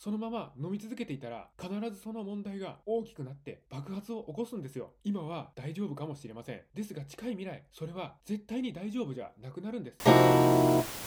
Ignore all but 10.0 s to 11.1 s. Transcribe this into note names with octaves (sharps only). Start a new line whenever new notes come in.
C3 F3 A#3 D#4 E4 F#4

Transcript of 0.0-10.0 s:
そのまま飲み続けていたら、必ずその問題が大きくなって爆発を起こすんですよ。今は大丈夫かもしれません。ですが近い未来、それは絶対に大丈夫じゃなくなるんです。